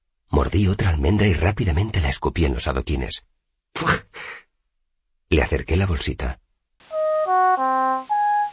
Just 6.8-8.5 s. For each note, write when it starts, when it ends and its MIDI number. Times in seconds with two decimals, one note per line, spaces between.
6.93 7.26 75
7.27 7.57 66
7.57 7.99 60
8.11 8.47 80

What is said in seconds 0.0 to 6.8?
Mordí otra almendra y rápidamente la escupí en los adoquines. Le acerqué la bolsita.